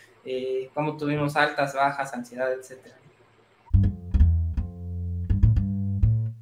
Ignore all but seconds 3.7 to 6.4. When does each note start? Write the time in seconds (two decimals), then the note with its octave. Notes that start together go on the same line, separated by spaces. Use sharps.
3.74 G2
3.83 F2
4.14 F2
4.20 E2
4.57 F2
5.30 G2
5.43 A2
5.56 G2
6.03 A2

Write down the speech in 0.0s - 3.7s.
eh, cómo tuvimos altas, bajas, ansiedad, etc.